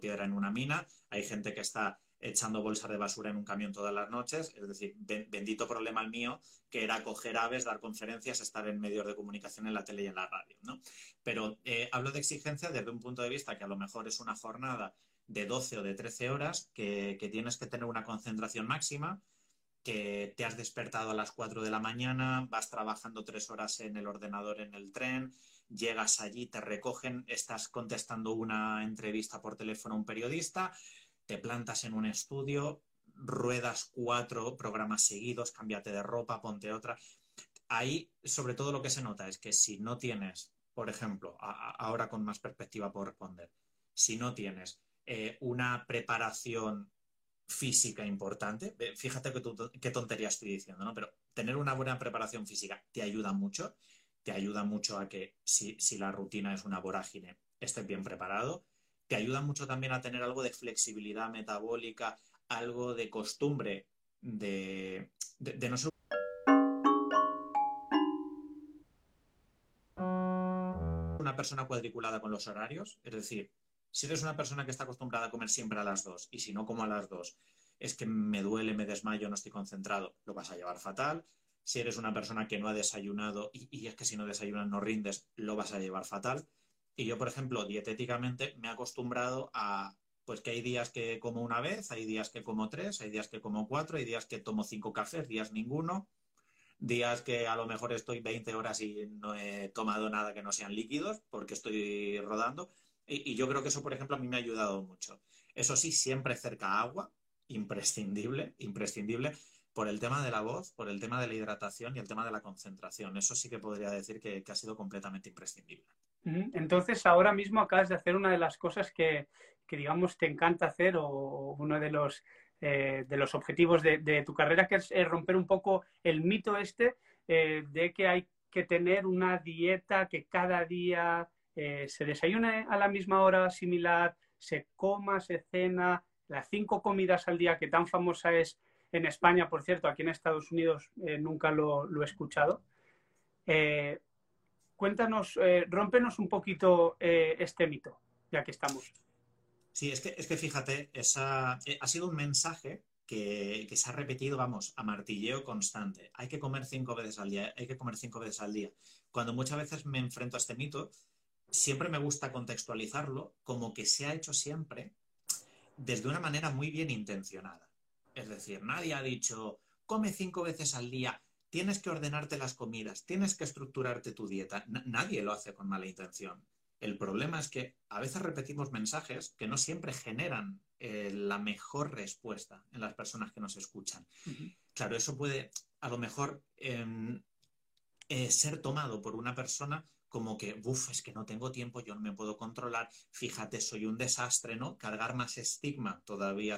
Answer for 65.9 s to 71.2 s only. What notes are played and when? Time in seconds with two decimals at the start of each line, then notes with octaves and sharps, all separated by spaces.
66.11 B4 D5
66.47 C#4 G4 A4 B4 D#5 C6
66.84 D4 F4 G#4 C#6 E6
67.11 C5 D#5 C6 C#6
67.55 G#5
67.92 D4 D#4 F#4 B5
69.98 F#3
70.78 E2